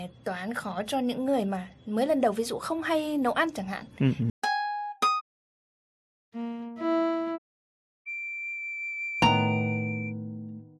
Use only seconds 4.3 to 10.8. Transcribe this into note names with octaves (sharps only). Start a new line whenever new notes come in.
G#5
D#6
A#3
E4
D7
A2 D#3 A3 B3 A#5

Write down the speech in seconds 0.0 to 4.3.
toán khó cho những người mà mới lần đầu ví dụ không hay nấu ăn chẳng hạn うんうん。